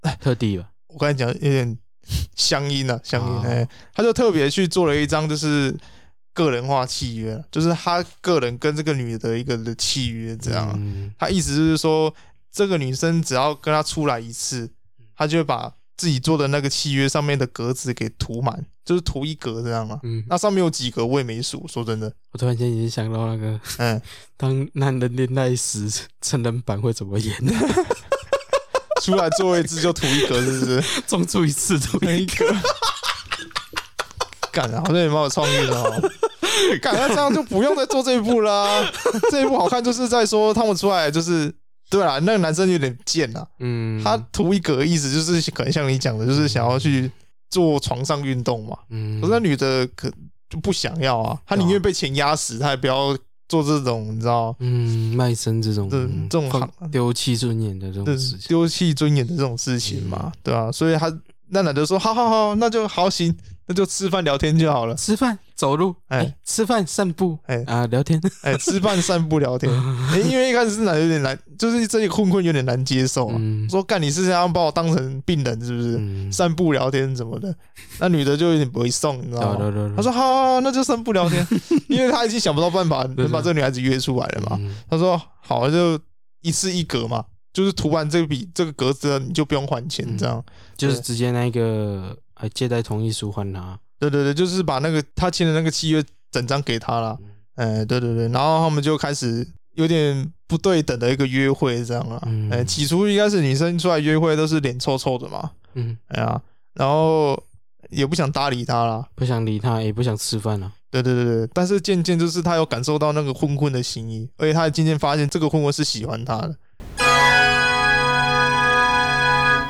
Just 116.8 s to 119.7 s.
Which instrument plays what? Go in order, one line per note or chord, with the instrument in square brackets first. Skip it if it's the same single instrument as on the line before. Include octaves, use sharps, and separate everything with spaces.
[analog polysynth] C#3 B3 B4 G#5 G#6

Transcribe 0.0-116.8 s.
特地吧。我刚才讲有点乡音了，乡音哎，他就特别去做了一张就是个人化契约，就是他个人跟这个女的一个的契约这样。他意思就是说，这个女生只要跟他出来一次，他就会把。自己做的那个契约上面的格子给涂满，就是涂一格这样嘛。嗯，那上面有几格我也没数。说真的，我突然间已经想到那个，嗯，当男人恋爱时成人版会怎么演？出来做一次就涂一格，是不是？中出一次涂一格。干，好像也蛮有创意的哦。干，那这样就不用再做这一步啦。这一步好看，就是在说他们出来就是。对啊，那个男生有点贱啊。嗯，他图一格意思就是可能像你讲的，就是想要去做床上运动嘛。嗯，可是那女的可就不想要啊，她宁愿被钱压死，她也不要做这种，你知道？嗯，卖身这种，这这种丢弃尊严的这种事情，丢弃尊严的这种事情嘛，对啊，所以他那男的说：“好好好，那就好行。”那就吃饭聊天就好了。吃饭、走路，哎，吃饭、散步，哎啊，聊天， 哎，吃饭、散步、聊天。哎，因为一开始是男有点难，就是这个混混有点难接受啊。说干，你是想要把我当成病人是不是？散步聊天什么的，那女的就有点不会送，你知道吗？他说好，好，那就散步聊天，因为他已经想不到办法能把这个女孩子约出来了嘛。他说好，就一次一格嘛，就是涂完这笔这个格子，你就不用还钱，这样就是直接那个。还借贷同意书还他？对对对，就是把那个他签的那个契约整张给他了。哎，对对对，然后他们就开始有点不对等的一个约会这样了。哎，起初应该是女生出来约会都是脸臭臭的嘛。嗯，哎呀，然后也不想搭理他了，不想理他，也不想吃饭了。对对对对，但是渐渐就是他有感受到那个混混的心意，而且他也渐渐发现这个混混是喜欢他的。